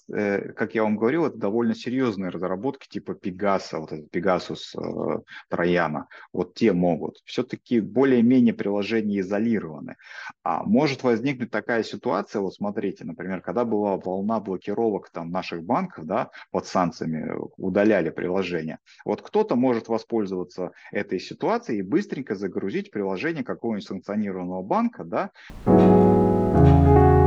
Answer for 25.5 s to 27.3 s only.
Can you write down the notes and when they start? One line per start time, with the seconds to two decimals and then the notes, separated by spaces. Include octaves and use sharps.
25.66 G#2 F#3 B3 E4 G#4
25.88 G#4
26.53 E2 C#3 E3
26.85 G#4
26.96 F#4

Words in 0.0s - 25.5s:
э, как я вам говорил, это довольно серьезные разработки типа Пегаса, вот этот Пегасус э, Трояна. Вот те могут. Все-таки более-менее приложения изолированы. А может возникнуть такая ситуация, вот смотрите, например, когда была волна блокировок там наших банков, да, под санкциями удаляли приложения. Вот кто-то может воспользоваться этой ситуацией и быстренько загрузить приложение какого-нибудь санкционированного банка, да,